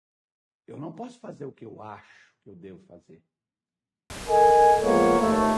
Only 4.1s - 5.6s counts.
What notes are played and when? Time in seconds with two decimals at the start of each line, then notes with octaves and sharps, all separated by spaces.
4.28 A4 A#4 D#5 G#5
4.82 F3 G#3 A#3 B3 C#5
5.19 D#2 A3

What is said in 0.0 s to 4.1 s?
Eu não posso fazer o que eu acho que eu devo fazer.